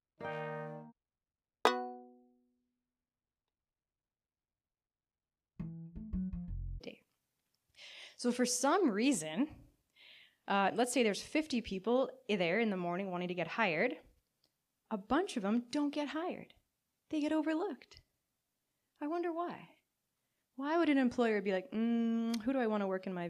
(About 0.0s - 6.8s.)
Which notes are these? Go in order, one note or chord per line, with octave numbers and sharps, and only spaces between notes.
D#3 A#3 D#4 D5 G5
B3 F#4
E3
A3
F#3
F3
F1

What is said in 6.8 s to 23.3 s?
day. So for some reason, uh, let's say there's 50 people there in the morning wanting to get hired. A bunch of them don't get hired. They get overlooked. I wonder why. Why would an employer be like, mm, who do I want to work in my